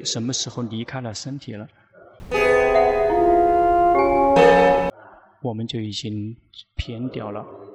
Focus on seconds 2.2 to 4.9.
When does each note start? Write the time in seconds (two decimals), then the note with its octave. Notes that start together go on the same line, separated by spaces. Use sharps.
2.31 C3 B3 G#4
2.75 E5 F#5
3.10 E4 F4
3.95 C#4 G4 G#5
4.36 F3 A#3 A4